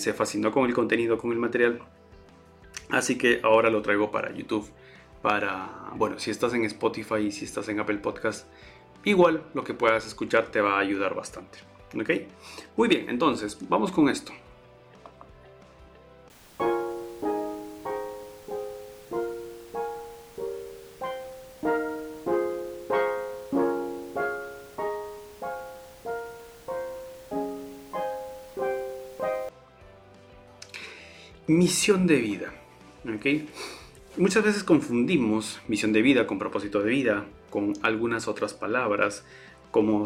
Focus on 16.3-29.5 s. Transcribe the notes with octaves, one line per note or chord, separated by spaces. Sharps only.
F4 A#4 C#5 G#5 C#6
D#4 G#4 D#5 G#5
G#4 C5 G5 A#5 C#6
G#4 C5 G5
F4 A#4 F5 C6
A#4 F5 G#5 C#6
G4 A#4 C#5
C5 G5 C6
D#4 A#4 F5 A#5
F4 G#4 C5
G#4 C5 F5 A#5 C#6
C#4 F4 A#4 C#5
G#4 C#5 F5
G#4 D#5 A#5 C#6
C5 F5 G#5 C#6
A#4 F5 A#5
C5 F5 A#5 C#6
C#4 G#4 D#5 G#5
C5 D#5 G#5 C6
G4 C5 G5
C5 D#5 G5